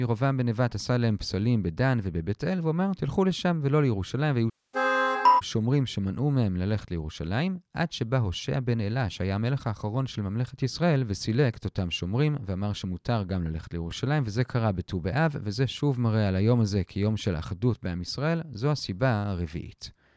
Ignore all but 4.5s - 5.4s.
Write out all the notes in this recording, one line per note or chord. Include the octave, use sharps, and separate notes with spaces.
C4 G#4 C5
B5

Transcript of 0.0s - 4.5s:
ירובעם בן נבט עשה להם פסלים בדן ובבית אל, ואומר, תלכו לשם ולא לירושלים, והיו